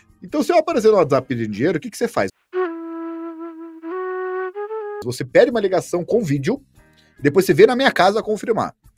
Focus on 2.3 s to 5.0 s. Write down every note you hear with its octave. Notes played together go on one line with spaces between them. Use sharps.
F#4
E4
E4
F#4
G#4
A4
G#4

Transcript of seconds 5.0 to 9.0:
Você pede uma ligação com vídeo, depois você vê na minha casa confirmar.